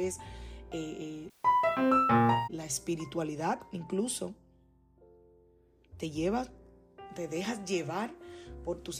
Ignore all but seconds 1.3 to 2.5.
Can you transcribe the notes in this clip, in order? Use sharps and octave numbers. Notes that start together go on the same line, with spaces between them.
B5
E5
C4
E6
A#2
A#5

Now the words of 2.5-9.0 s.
la espiritualidad incluso. Te llevas, te dejas llevar por tus